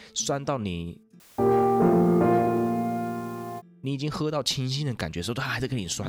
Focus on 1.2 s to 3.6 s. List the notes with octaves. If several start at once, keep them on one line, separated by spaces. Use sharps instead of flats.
A#2 G4
F3 A3
A#2 F4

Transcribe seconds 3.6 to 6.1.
你已经喝到清新的感觉的时候，它还在跟你酸。